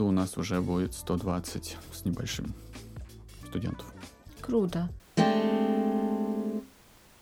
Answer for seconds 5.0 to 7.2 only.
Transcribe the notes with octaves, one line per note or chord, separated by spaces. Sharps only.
G#3 A3 C4 D4 G4